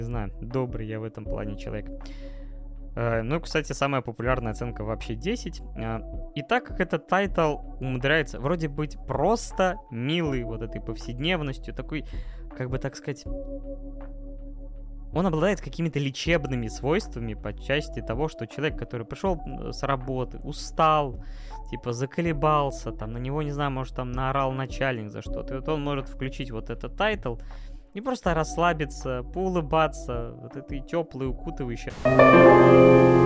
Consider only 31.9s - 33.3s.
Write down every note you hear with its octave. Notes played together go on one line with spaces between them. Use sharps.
C3 D#5
D5
F3 C5
G#4
C3
F3